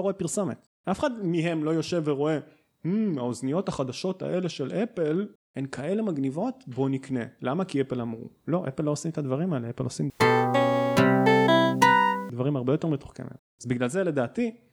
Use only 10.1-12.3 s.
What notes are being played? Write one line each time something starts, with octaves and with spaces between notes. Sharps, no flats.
B2 G4 A4 C6
C#4
C3 G3
A4
E4
B4 A#5